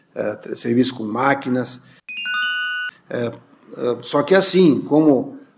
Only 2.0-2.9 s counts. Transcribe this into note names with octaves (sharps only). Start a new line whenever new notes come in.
D#7
F7
F#6
D#6
F#7